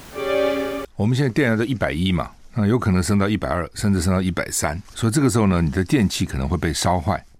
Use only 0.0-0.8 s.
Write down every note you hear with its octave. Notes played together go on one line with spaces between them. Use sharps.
C#4 G4 G#4 D5